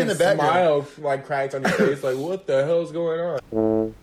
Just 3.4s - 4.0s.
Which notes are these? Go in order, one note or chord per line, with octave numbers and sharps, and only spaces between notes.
A2